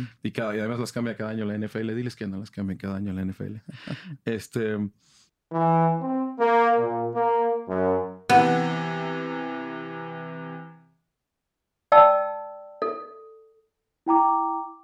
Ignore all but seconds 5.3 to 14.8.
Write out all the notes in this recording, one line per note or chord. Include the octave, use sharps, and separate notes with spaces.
E3
C4
A#3
A#2
A#3
F#2
C3 E3 B3
D5 G5 A5 E6
A4
E4 G5 A#5 D6